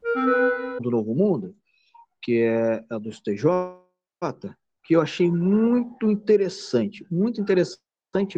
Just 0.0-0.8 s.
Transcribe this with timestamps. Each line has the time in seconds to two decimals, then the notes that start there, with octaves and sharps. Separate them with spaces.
0.05 A#4
0.16 C4
0.26 B4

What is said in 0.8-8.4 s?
do Novo Mundo, que é a dos TJ, que eu achei muito interessante, muito interessante